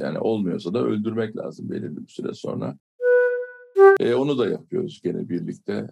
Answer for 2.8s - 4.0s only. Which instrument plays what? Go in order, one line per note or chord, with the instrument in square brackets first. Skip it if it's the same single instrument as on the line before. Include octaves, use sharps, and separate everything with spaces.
[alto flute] B4
G4